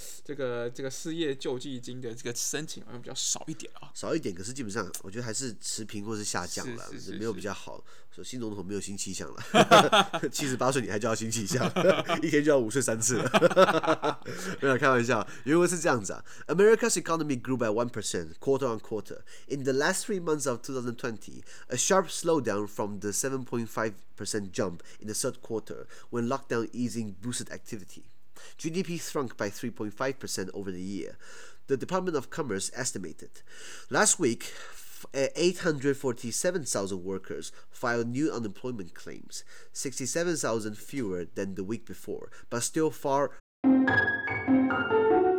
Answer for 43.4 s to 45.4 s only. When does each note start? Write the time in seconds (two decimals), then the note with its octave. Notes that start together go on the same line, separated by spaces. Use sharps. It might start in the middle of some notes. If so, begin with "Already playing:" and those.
43.64 C4
43.88 G#6
44.27 C#7
44.48 C4
44.70 F6
44.90 A4
45.10 F#4